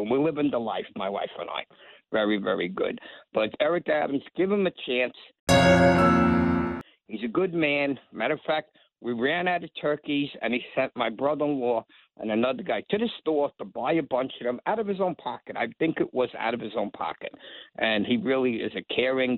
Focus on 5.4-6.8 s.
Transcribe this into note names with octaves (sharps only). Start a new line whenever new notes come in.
C2 F2 C#5 F5 G#6
D#2 E6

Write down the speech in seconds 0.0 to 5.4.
in. We're living the life, my wife and I. Very, very good. But Eric Adams, give him a chance.